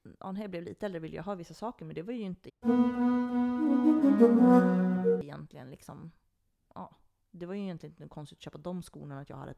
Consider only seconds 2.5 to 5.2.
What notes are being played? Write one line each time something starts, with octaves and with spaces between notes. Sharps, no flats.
A#3 B3
B3
B3
D#4
B3 C#4
D#4
G#3 C#4
A#3
F#3 B3
A#4